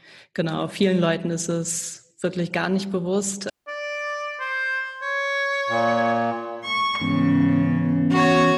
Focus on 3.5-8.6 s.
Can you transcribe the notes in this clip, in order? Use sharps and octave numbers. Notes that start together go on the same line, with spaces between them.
D5
C5
C#5
A#2
C#6
G#2 C#3 E3 B3 C#4
F#4 C#5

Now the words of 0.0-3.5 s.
genau. Vielen Leuten ist es wirklich gar nicht bewusst.